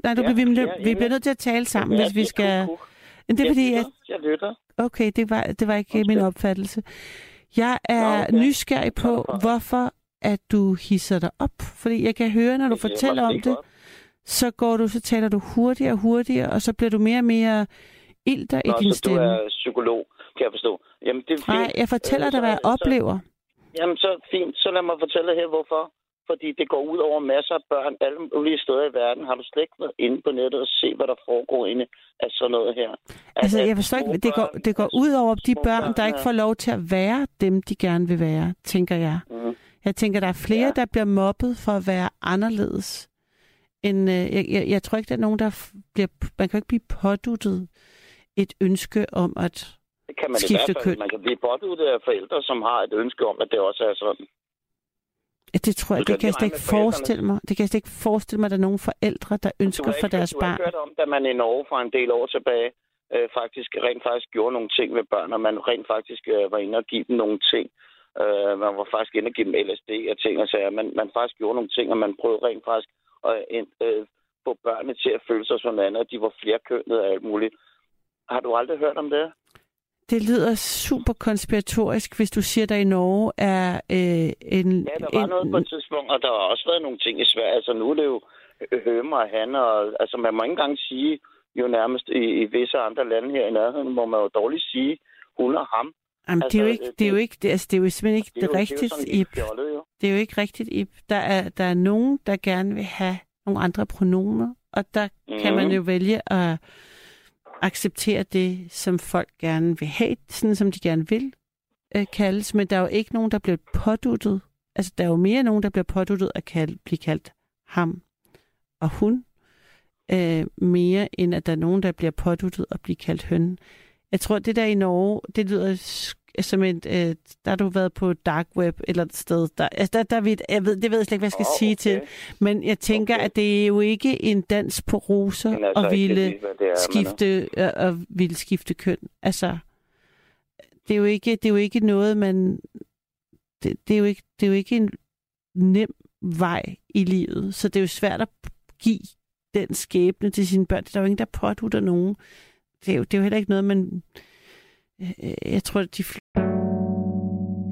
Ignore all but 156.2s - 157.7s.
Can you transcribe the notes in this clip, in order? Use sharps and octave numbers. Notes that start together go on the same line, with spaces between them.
G2 F#3 G3 A3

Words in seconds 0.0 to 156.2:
Nej, du, Ja, vi, ja, vi bliver nødt til at tale sammen, hvis vi skal... Men det er fordi, jeg, jeg lytter. okay, det var, det var ikke Undskyld. min opfattelse. Jeg er Nå, okay. nysgerrig på, hvorfor at du hisser dig op. Fordi jeg kan høre, når du er fortæller om det, så går du, så taler du hurtigere og hurtigere, og så bliver du mere og mere ilter i Nå, din så du stemme. er psykolog, kan jeg forstå. Jamen, det er fint. Nej, jeg fortæller Øh, dig, hvad jeg så- så- oplever. Jamen, så fint. Så lad mig fortælle her, hvorfor. Fordi det går ud over masser af børn alle mulige steder i verden. Har du slet ikke været inde på nettet og se, hvad der foregår inde af sådan noget her? At- Altså, at jeg forstår ikke, det går, det går ud over de børn, der ikke får lov til at være dem, de gerne vil være, tænker jeg. Mhm. Jeg tænker, der er flere, Ja. der bliver mobbet for at være anderledes. End, øh, jeg, jeg, jeg tror ikke, der er nogen, der bliver... Man kan jo ikke blive påduttet et ønske om at... Det kan man i skifte hvert fald. køn. Man kan blive påduttet af forældre, som har et ønske om, at det også er sådan. Det tror jeg, det kan jeg slet ikke med forestille mig. Det kan jeg slet ikke forestille mig, at der er nogen forældre, der ønsker for deres du har barn. hørt om, da man i Norge for en del år tilbage øh, faktisk rent faktisk gjorde nogle ting ved børn, og man rent faktisk øh, var inde og give dem nogle ting. Øh, man var faktisk inde og give dem LSD og ting og sager. Man, man faktisk gjorde nogle ting, og man prøvede rent faktisk at øh, få børnene til at føle sig som noget andet, og de var flerkønnede og alt muligt. Har du aldrig hørt om det? Det lyder super konspiratorisk, hvis du siger, der i Norge er øh, en... Ja, der var en, noget på et tidspunkt, og der har også været nogle ting i Sverige. Altså nu er det jo hømer og han, og altså man må ikke engang sige, jo nærmest i, i visse andre lande her i nærheden, må man jo dårligt sige, hun og ham. Jamen, det er jo altså, ikke, det- det er jo ikke, det, altså, det er jo simpelthen ikke Det det, jo, rigtigt, det er jo sådan fjollet, jo. Det er jo ikke rigtigt, Ib. Der er, der er nogen, der gerne vil have nogle andre pronomer, og der mm. kan man Mhm. jo vælge at acceptere det, som folk gerne vil have, sådan som de gerne vil øh, kaldes, men der er jo ikke nogen, der bliver påduttet. Altså, der er jo mere nogen, der bliver påduttet at kalde, blive kaldt ham og hun, øh, mere end at der er nogen, der bliver påduttet at blive kaldt høn. Jeg tror, det der i Norge, det lyder sk- som et, øh, der har du været på dark web eller et sted. Der, altså der, der ved, jeg ved, det ved jeg slet ikke, hvad jeg skal Åh, sige til. Men jeg tænker, Okay. at det er jo ikke en dans på roser Men altså, at ville lige, det er, skifte øh, og ville skifte køn. Altså, det er jo ikke, det er jo ikke noget, man... Det, det, er jo ikke, det er jo ikke en nem vej i livet, så det er jo svært at give den skæbne til sine børn. Der er jo ingen, der pådutter nogen. Det er jo, det er jo heller ikke noget, man... øh, Jeg tror, de,